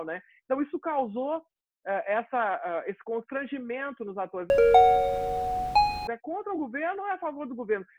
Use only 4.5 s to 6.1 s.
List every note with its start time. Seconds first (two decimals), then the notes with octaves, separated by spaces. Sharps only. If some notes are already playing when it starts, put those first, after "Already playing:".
Already playing: C#5
4.58 A#4
4.74 F#5
5.75 G#5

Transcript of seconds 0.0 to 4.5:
Né? Então, isso causou uh, essa, uh, esse constrangimento nos atores.